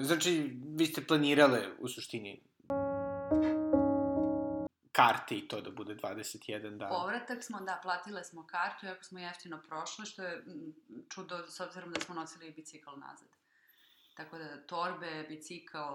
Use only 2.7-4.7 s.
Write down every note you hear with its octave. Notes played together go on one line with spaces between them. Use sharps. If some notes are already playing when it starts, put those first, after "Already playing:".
Already playing: C#4
D#4
C#4
D#4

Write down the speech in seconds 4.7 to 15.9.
karte i to da bude 21 dan. Povratak smo, da, platile smo kartu, iako smo jeftino prošle, što je čudo s obzirom da smo nosili bicikl nazad. Tako da torbe, bicikl,